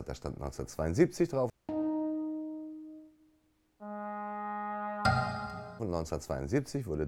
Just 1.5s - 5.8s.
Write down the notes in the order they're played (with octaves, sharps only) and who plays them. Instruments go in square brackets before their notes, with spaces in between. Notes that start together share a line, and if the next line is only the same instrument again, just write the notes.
[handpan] D#4
[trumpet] G#3
[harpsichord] D#5 F5 G5